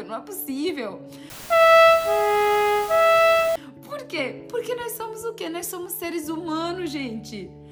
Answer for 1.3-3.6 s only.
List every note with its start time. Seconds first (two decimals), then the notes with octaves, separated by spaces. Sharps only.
1.52 E5
2.08 G#4
2.91 E5